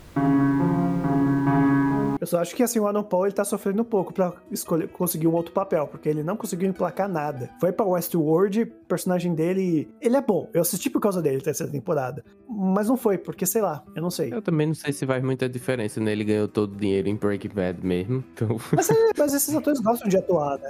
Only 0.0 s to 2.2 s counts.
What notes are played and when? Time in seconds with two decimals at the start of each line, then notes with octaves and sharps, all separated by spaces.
0.16 C#3
0.60 F3
1.04 C#3
1.47 C#3
1.91 G#3